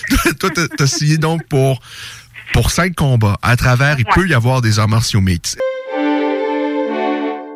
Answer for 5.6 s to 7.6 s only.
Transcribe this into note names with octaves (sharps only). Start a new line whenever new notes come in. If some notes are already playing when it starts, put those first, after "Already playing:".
Already playing: C5
D4 G4 A4 C5
D4 A4
A3 D4 F#4 A4